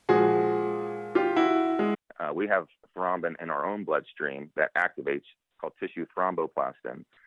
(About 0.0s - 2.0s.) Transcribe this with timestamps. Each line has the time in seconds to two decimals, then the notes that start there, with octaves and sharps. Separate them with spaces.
0.09 A#2 F3 G#3 F#4 G#4
1.15 F4 G4
1.36 E4 F#4
1.79 G#3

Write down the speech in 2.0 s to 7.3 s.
Uh, we have thrombin in our own bloodstream that activates called tissue thromboplastin.